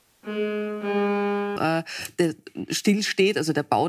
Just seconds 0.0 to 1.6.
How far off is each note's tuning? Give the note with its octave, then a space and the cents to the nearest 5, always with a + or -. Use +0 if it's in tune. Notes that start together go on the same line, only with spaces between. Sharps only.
G#3 +20
G#3 -40